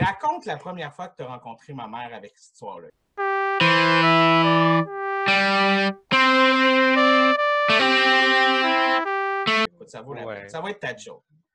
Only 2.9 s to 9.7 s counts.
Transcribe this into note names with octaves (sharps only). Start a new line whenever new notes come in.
G4
E3 C5
E5
D5
G4
G3
C4 C5
C5
D5
D5
A3
C4 G4
G4
E4
G4
A3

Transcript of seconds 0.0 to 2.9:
Raconte la première fois que tu as rencontré ma mère avec cette histoire-là.